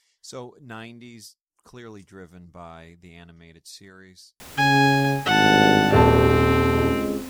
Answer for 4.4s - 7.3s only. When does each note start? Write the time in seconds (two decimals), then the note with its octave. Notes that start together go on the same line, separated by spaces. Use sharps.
4.57 C#3 G#5
5.26 G#1 G2 F#5 A5
5.93 D#1 C4 A5
6.70 C#2 G#3